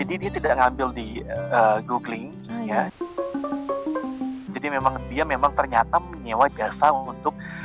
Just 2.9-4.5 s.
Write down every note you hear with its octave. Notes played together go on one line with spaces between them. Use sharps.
F4
F4 C#5 C#6
C#4
D5 D6
C#4
G4 C#5 C#6
D#4
C5 C6
C4
C4